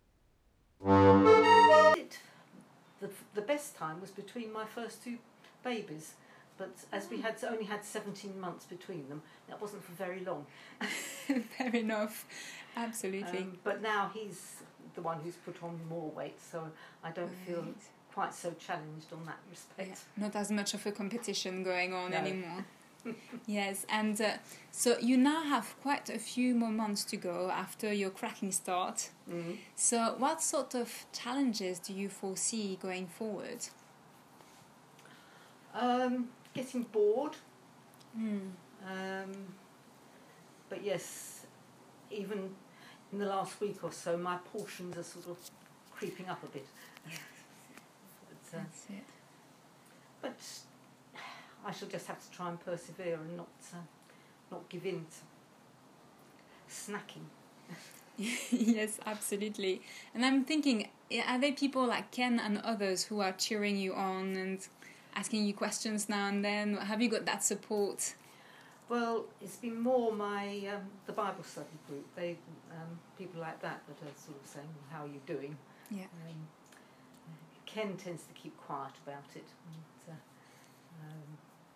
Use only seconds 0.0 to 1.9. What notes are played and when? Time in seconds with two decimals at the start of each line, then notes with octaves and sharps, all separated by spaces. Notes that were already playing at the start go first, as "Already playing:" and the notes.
0.83 G2
1.24 A4
1.43 A#5
1.69 D#5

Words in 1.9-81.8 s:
it. The, the best time was between my first two babies, but as we had only had 17 months between them, that wasn't for very long. Fair enough. Absolutely. Um, but now he's the one who's put on more weight, so I don't feel quite so challenged on that respect. Yeah, not as much of a competition going on No. anymore. yes, and uh, so you now have quite a few more months to go after your cracking start. Mm. So, what sort of challenges do you foresee going forward? Um, getting bored, Mm. um, but yes, even in the last week or so, my portions are sort of creeping up a bit. But, uh, That's it. but I shall just have to try and persevere and not uh, not give in to snacking. yes, absolutely. And I'm thinking, are there people like Ken and others who are cheering you on and asking you questions now and then? Have you got that support? Well, it's been more my um, the Bible study group. They um, people like that that are sort of saying, "How are you doing?" Yeah. Um, Ken tends to keep quiet about it, and, uh, um,